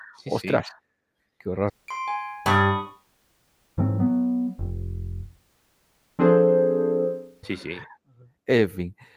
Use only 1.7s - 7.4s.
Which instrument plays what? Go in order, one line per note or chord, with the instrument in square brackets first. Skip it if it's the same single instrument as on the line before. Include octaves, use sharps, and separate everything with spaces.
[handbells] C6 D7
G#5
[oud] G2 [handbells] B5 C#6 D#6
[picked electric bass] G#2 E3 F#3 C4
F#3 B3
F1
[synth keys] F3 C4 D4 G#4 A4 C5